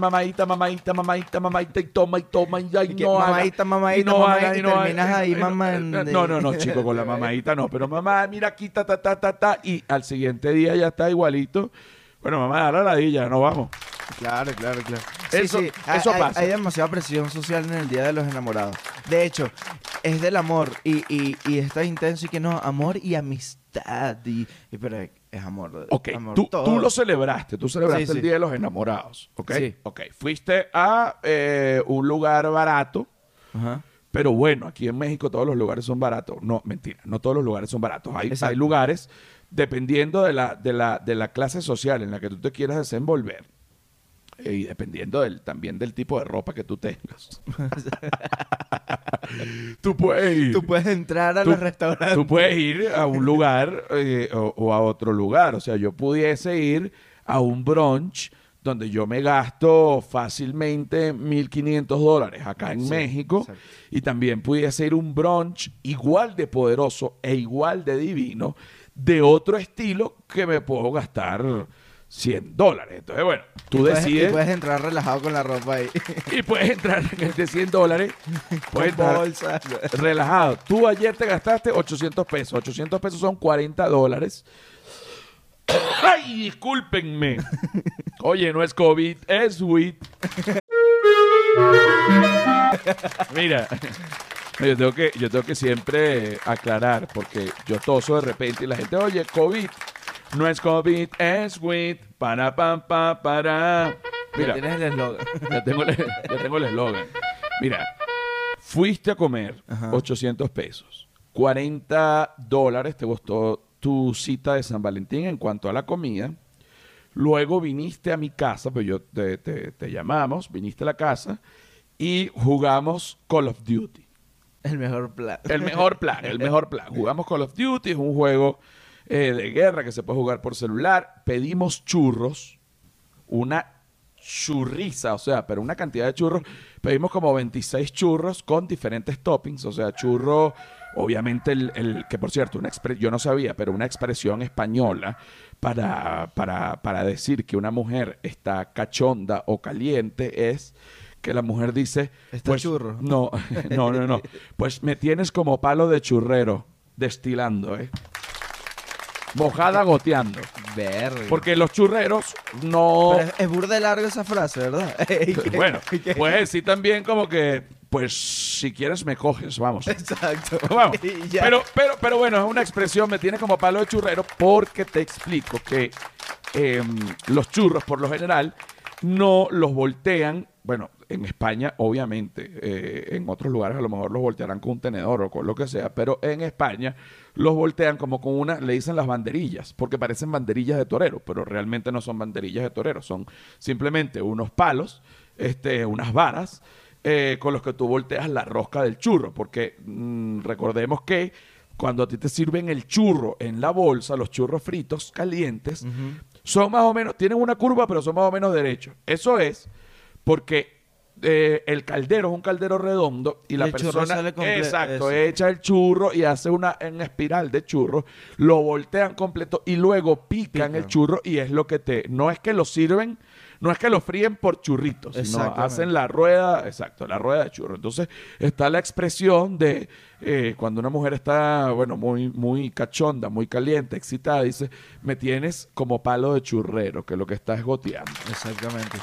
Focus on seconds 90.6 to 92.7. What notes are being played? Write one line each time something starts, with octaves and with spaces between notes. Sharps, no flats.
A#4
G#4
A4
B2
A#4
E4
G3
D#5
C4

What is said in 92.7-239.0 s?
Mira, yo tengo, que, yo tengo que siempre aclarar porque yo toso de repente y la gente, oye, COVID. No es COVID, es WIT. Para, pam, pa, para. Ya Mira, tienes el eslogan. ya tengo el ya tengo el eslogan. Mira, fuiste a comer Ajá. 800 pesos. 40 dólares te costó tu cita de San Valentín en cuanto a la comida. Luego viniste a mi casa, pues yo te, te- te llamamos, viniste a la casa y jugamos Call of Duty. El mejor plan. El mejor plan, el mejor plan. Jugamos Call of Duty, es un juego eh, de guerra que se puede jugar por celular. Pedimos churros, una churriza, o sea, pero una cantidad de churros. Pedimos como 26 churros con diferentes toppings, o sea, churro, obviamente, el, el- que por cierto, una yo no sabía, pero una expresión española para, para, para decir que una mujer está cachonda o caliente es que la mujer dice, Está pues, churro. no, no, no, no. Pues me tienes como palo de churrero, destilando, ¿eh? Mojada goteando. Verga. Porque los churreros no... Pero es, es burda larga esa frase, ¿verdad? Bueno, puedes decir también como que, pues, si quieres me coges, vamos. Exacto. Vamos. Pero, pero, pero bueno, es una expresión, me tiene como palo de churrero porque te explico que em, los churros, por lo general, no los voltean. Bueno, en España, obviamente, eh, en otros lugares a lo mejor los voltearán con un tenedor o con lo que sea, pero en España los voltean como con una, le dicen las banderillas, porque parecen banderillas de torero, pero realmente no son banderillas de torero, son simplemente unos palos, este, unas varas, eh, con los que tú volteas la rosca del churro, porque mm, recordemos que cuando a ti te sirven el churro en la bolsa, los churros fritos calientes, son más o menos, tienen una curva, pero son más o menos derechos. Eso es porque eh, el caldero es un caldero redondo y, Y la el persona sale exacto eso. echa el churro y hace una en espiral de churro lo voltean completo y luego pican, Pican. el churro y es lo que te no es que lo sirven no es que lo fríen por churritos sino hacen la rueda exacto la rueda de churro entonces está la expresión de eh, cuando una mujer está bueno muy muy cachonda muy caliente excitada dice me tienes como palo de churrero que lo que está es goteando Exactamente.